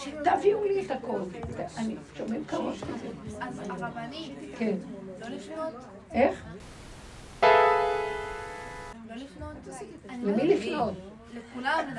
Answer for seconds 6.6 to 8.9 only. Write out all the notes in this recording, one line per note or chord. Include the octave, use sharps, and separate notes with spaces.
G#4 A4 B4 E5 F5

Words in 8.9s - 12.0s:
לא לפנות? אני למי לא- לפנות? לכולם.